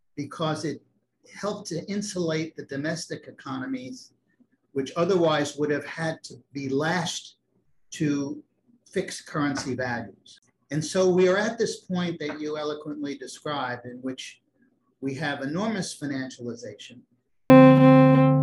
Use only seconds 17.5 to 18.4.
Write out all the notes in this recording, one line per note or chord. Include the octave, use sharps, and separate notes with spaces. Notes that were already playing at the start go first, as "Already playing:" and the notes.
Already playing: D2 D3 F3 C4
C4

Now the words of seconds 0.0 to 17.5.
because it helped to insulate the domestic economies, which otherwise would have had to be lashed to fixed currency values. And so we are at this point that you eloquently described, in which we have enormous financialization.